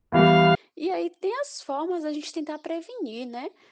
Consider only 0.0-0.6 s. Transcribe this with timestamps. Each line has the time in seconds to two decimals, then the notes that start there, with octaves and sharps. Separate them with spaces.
0.12 E2 E3 G3 F5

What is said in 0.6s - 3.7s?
E aí tem as formas a gente tentar prevenir, né?